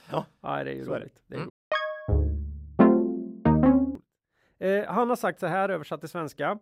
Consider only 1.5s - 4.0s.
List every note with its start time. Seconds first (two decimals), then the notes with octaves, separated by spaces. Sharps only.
1.72 D#5 C#6 G#6
2.08 D2 G#2
2.79 F#3 G3 A3 C4 F4
3.45 D#2 A#3 D#4
3.63 C4 C#4